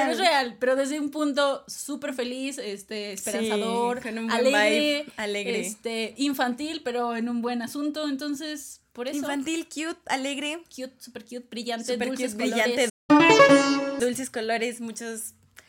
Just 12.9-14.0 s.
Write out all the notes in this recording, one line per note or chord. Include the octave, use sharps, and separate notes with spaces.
D4
E4
A4
C#5
C#4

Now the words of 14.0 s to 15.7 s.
dulces colores, muchas